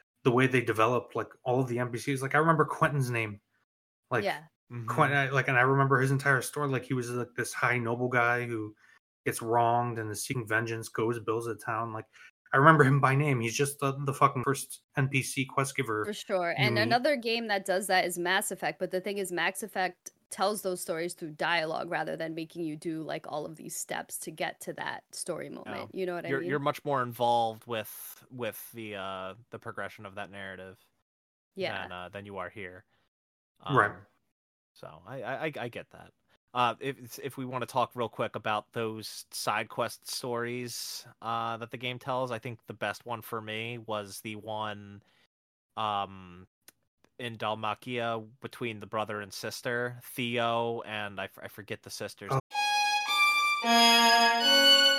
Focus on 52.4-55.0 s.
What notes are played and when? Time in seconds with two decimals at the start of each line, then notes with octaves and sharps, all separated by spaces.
52.53 G#5
53.08 D6
53.64 A#3 G#6
54.42 C#4 F#6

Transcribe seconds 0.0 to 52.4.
the way they developed like all of the NPCs. Like I remember Quentin's name, like yeah. Mm-hmm. Quite like, and I remember his entire story. Like he was like this high noble guy who gets wronged and is seeking vengeance, goes builds a town. Like I remember him by name. He's just the, the fucking first NPC quest giver. For sure. And meet. another game that does that is Mass Effect. But the thing is, Mass Effect tells those stories through dialogue rather than making you do like all of these steps to get to that story moment. You know what you're, I mean? You're much more involved with with the uh the progression of that narrative. Yeah. Than, uh, than you are here. Um, right. So I, I I get that. Uh, if if we want to talk real quick about those side quest stories uh, that the game tells, I think the best one for me was the one um, in Dhalmekia between the brother and sister, Theo, and I, I forget the sister's oh,